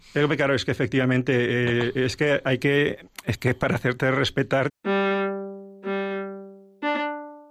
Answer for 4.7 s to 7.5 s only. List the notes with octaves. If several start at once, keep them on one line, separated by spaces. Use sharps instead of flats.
G3
G3
D4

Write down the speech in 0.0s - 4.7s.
Pero claro, es que efectivamente, eh, es que hay que, es que para hacerte respetar